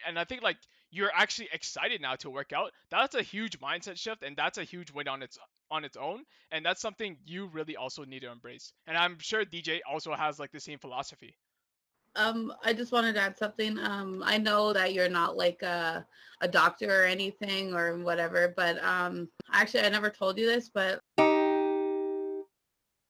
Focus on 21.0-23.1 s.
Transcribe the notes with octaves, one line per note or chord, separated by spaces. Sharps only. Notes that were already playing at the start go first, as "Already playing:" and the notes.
D#4 G4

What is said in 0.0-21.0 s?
And I think like you're actually excited now to work out. That's a huge mindset shift, and that's a huge win on its on its own. And that's something you really also need to embrace. And I'm sure DJ also has like the same philosophy. Um, I just wanted to add something. Um, I know that you're not like a, a doctor or anything or whatever, but um, actually I never told you this, but